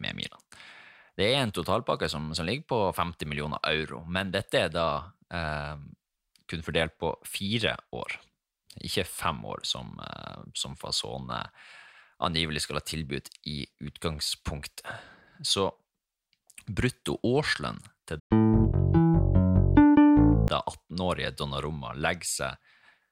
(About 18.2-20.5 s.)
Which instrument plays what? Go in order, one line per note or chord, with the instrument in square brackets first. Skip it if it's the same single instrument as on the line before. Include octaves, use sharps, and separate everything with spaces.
[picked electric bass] A2
F#1
F#1
E3
F#1
F#2
F#1
D4
D4
A1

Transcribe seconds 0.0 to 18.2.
med Milan. Det er en totalpakke som, som, ligger på 50 millioner euro, men dette er da eh, kun fordelt på fire år, ikke fem år, som, eh, som Fasone angivelig skal ha tilbudt i utgangspunktet. Så brutto årslønn til